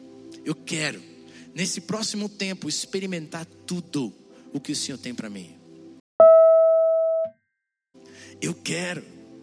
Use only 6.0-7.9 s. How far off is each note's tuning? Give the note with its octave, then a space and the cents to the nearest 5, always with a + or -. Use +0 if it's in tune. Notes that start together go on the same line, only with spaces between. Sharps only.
E5 -25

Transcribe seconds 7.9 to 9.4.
Eu quero.